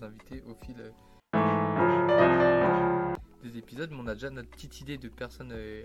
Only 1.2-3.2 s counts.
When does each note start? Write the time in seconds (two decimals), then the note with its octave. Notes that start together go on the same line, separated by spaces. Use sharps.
1.33 G#2 E3 A3
1.76 F#2 C#3 F3
2.09 D5
2.18 C2 C3 F3 D#5
2.40 D5
2.61 C#2 C#3 F3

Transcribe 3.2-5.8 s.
des épisodes. Mais on a déjà notre petite idée de personnes